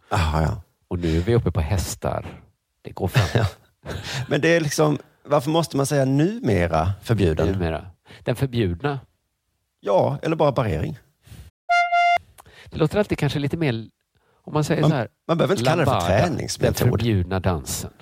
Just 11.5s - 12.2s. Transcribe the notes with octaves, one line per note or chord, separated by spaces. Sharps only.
F5
F5